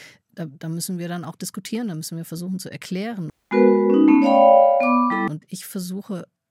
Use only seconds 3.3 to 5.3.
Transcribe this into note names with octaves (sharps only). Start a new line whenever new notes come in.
G#3 B3 F#4 A#4 B4
C#4 D#4
A3 B3 C#4
C#5 D5 F5 G5 B5
B3 B5 D6
G3 E4 A4 D6